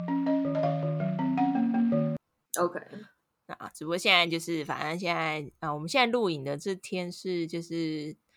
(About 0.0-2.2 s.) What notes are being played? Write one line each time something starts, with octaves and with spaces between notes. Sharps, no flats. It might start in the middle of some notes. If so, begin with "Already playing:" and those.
Already playing: F3
C#4
C#4 D#5
D#3
D#5
D#3 F5
D#3
F#3
C4
C#4 F#5
A#3
A#3
D#3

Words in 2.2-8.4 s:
OK，那只不过现在就是，反正现在啊，我们现在录影的这天是就是